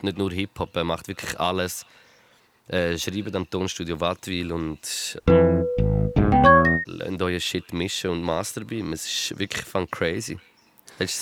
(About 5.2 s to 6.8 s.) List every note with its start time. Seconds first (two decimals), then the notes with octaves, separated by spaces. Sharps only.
5.28 F2 E3 B4
5.78 G#1
6.16 F#1 B1 G#2
6.32 C#2 B3 G5
6.44 E2 C#5 C#6 G#6
6.65 A#6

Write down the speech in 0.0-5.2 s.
nicht nur Hip-Hop, er macht wirklich alles. Äh, schreibt am Tonstudio Wattwil und